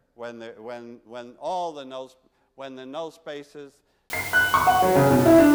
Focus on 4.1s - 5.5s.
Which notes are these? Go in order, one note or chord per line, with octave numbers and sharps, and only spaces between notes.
C7
F#6
C#6
F#5
F#3
C#3
B2
E4
D4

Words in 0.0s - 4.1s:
When, the, when, when all the null, when the null spaces,